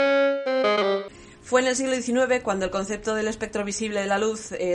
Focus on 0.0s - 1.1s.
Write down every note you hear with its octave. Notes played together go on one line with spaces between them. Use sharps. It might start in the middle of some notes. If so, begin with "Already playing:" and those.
Already playing: C#4
C4
G#3
G#3
G3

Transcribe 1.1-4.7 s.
fue en el siglo XIX cuando el concepto del espectro visible de la luz eh,